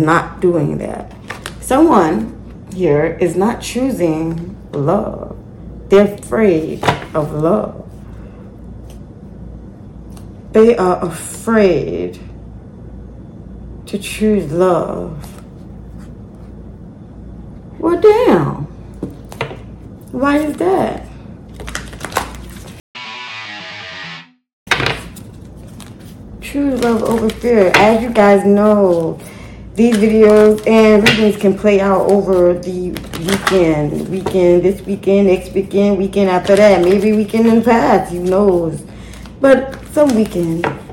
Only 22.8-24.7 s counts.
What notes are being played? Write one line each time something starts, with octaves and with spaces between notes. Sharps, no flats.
B2
A2
B2
A2
G#2
F#2
G#2
F#2
F#2
E2